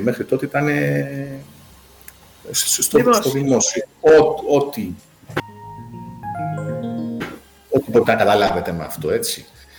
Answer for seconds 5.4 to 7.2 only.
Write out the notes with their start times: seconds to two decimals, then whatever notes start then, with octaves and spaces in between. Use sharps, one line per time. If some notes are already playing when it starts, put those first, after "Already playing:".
Already playing: G#2 A#5
5.48 G#3
5.64 G#1
5.78 A#2
5.94 F3
6.08 C2
6.23 G#2 G#5
6.35 F5
6.39 D#3
6.53 G#3 C5
6.69 A#2
6.83 A#3
6.98 D#4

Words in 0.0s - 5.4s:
Μέχρι τότε ήταν στο, στο δημόσιο. Ό,τι,